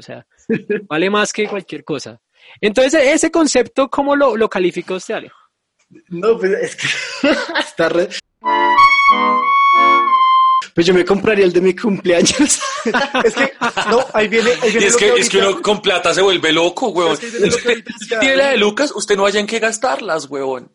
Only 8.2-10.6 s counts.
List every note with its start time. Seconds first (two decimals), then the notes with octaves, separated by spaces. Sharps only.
8.45 A3 D4 F4 B5
8.77 C#6
9.10 G#3 B3 D#4 C6
9.42 C#6
9.74 A#3 C#4 F4
10.07 C6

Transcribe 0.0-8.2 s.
O sea, vale más que cualquier cosa. Entonces, ese concepto, ¿cómo lo, lo califica usted, Alejo? No, pues es que está re...